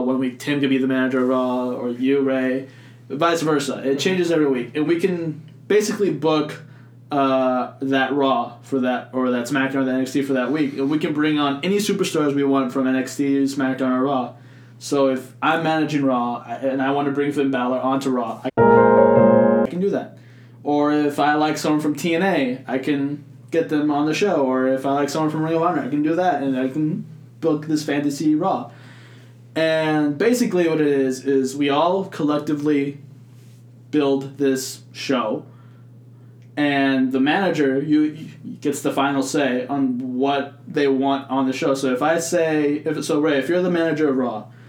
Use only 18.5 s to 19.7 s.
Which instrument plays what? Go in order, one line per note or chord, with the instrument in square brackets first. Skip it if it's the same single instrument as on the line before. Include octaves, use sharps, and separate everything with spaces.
[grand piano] A#2 G#3 A#4
C5
C#5
A#2 G#3 C5